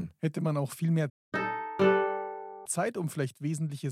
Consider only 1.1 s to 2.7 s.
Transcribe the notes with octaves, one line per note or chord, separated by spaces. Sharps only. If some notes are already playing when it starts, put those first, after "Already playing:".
D#4 A4
G3 A4 B4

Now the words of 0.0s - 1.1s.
man, hätte man auch viel mehr